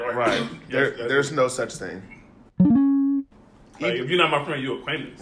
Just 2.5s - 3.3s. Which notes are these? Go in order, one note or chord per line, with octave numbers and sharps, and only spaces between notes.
F#3
D4
A#3
C#4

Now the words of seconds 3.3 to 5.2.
like, if you're not my friend, you're acquaintance.